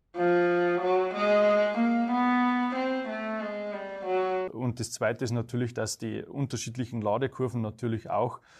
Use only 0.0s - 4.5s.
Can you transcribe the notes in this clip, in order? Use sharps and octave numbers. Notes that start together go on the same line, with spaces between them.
F3
F#3
G#3
A#3
B3
C4
A3
G#3
G3
F#3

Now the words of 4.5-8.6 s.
Und das Zweite ist natürlich, dass die unterschiedlichen Ladekurven natürlich auch